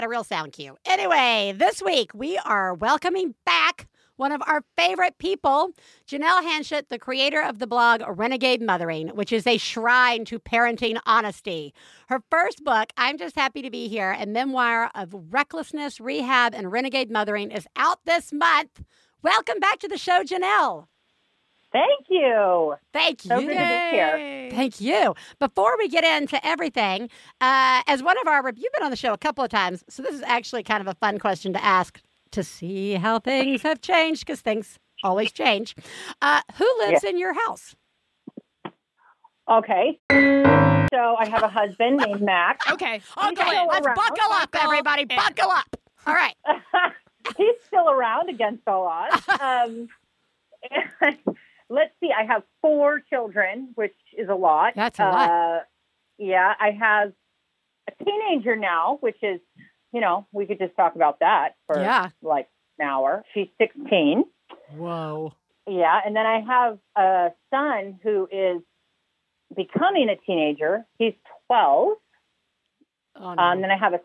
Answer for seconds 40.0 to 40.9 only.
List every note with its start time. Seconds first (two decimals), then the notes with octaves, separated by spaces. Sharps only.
40.10 C#4 B6
40.45 G#1